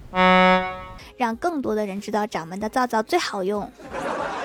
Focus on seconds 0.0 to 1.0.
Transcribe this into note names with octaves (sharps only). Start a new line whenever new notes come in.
F#3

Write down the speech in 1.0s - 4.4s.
让更多的人知道掌门的皂皂最好用。